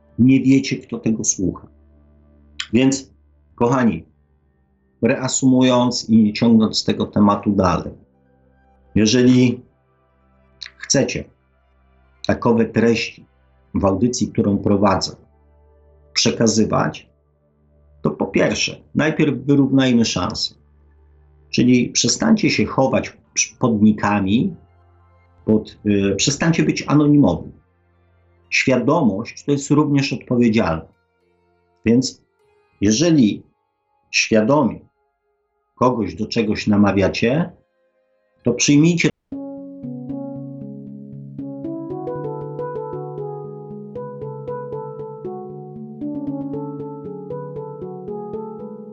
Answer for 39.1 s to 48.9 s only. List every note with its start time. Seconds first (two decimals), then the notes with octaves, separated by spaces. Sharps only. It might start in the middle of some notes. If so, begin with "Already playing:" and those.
39.32 F#3 C#4
39.57 F#3
39.83 C#3 B3
40.09 A3 C#4
40.36 C#3
40.61 G#3
40.87 G#3
41.13 C#3
41.38 D3 C#4
41.64 D3 E4
41.90 D3 F#4
42.07 B4
42.15 D3
42.24 A4
42.41 D3 A4
42.59 B4
42.66 D3
42.76 A4
42.93 D3 F#4
43.18 D3 G#4
43.44 G#3
43.71 G#3
43.96 C#3 B4
44.22 C#3 A4
44.48 G#3 B4
44.72 D3 A4
44.99 G#3 A4
45.25 G#3 F#4
45.50 D3
45.76 A3
46.01 A3 D4
46.15 C#4
46.27 D3 C#4
46.41 C#4
46.53 D3 A4
46.79 D3 A4
47.04 F#3 G#4
47.30 D3 B4
47.56 C#3 A4
47.82 F#3 F#4
48.08 A3 G#4
48.33 A3 A4
48.59 G#3 B4